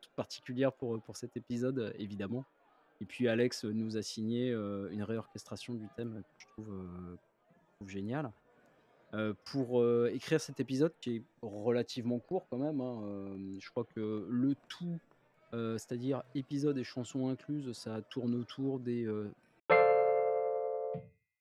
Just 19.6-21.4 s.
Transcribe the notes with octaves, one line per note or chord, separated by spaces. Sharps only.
A4 C5 D5 F5 C7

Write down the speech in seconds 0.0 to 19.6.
particulière pour pour cet épisode, euh, évidemment. Et puis Alex nous a signé euh, une réorchestration du thème que je trouve, euh, que je trouve génial. Euh, pour euh, écrire cet épisode qui est relativement court quand même. hein, euh, je crois que le tout, euh, c'est-à-dire épisode et chansons incluses, ça tourne autour des. euh,